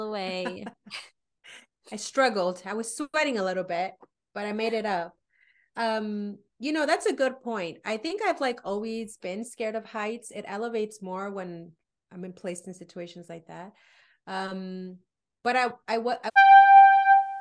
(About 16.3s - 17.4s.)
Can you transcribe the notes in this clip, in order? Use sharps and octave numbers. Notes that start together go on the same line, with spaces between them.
G5